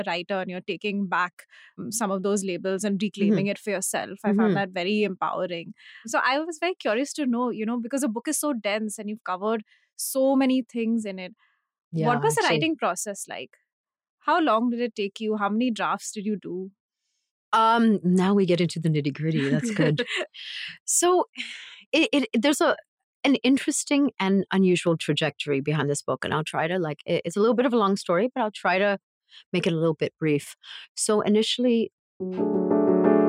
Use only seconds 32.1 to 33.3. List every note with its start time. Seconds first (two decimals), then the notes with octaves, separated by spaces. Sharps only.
32.20 F#3
32.37 A3 D4 G#4
32.53 F#3
32.70 A3 D4 G#4
32.87 F#3
33.04 A3 D4 G#4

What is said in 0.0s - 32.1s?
writer and you're taking back um, some of those labels and reclaiming mm-hmm. it for yourself. I mm-hmm. found that very empowering. So, I was very curious to know, you know, because the book is so dense and you've covered so many things in it. Yeah, what was the writing process like? How long did it take you? How many drafts did you do? Um, now we get into the nitty gritty. That's good. so, it, it, there's a an interesting and unusual trajectory behind this book, and I'll try to like. It, it's a little bit of a long story, but I'll try to make it a little bit brief. So initially,